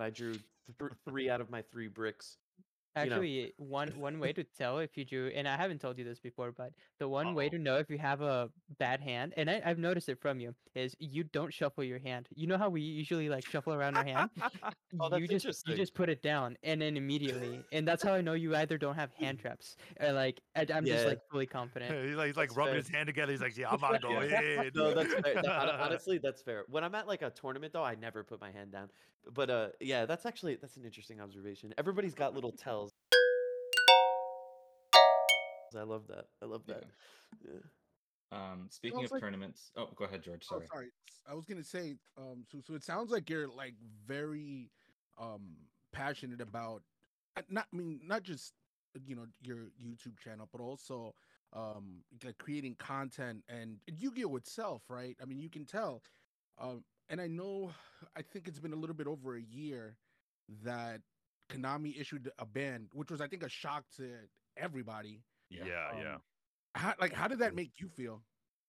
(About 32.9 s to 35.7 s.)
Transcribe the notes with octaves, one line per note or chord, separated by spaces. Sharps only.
B4 G6 G#6
F#6 F7
C5 F#5 A#5 E7
C#5 D#5 E5 F#5 A#5 D6
C#7 G7